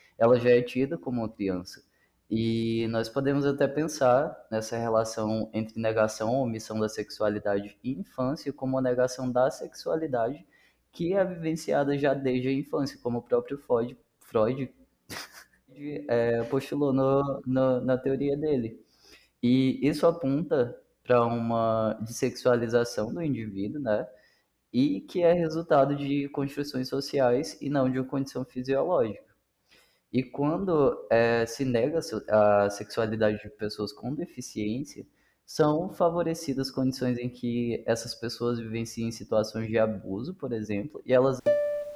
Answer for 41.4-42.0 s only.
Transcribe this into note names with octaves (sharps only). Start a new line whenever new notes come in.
D5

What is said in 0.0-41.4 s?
ela já é tida como uma criança. E nós podemos até pensar nessa relação entre negação ou omissão da sexualidade e infância como a negação da sexualidade que é vivenciada já desde a infância, como o próprio Freud, Freud é, postulou no, no, na teoria dele. E isso aponta para uma dessexualização do indivíduo, né? e que é resultado de construções sociais e não de uma condição fisiológica. E quando é, se nega a sexualidade de pessoas com deficiência, são favorecidas condições em que essas pessoas vivenciem situações de abuso, por exemplo, e elas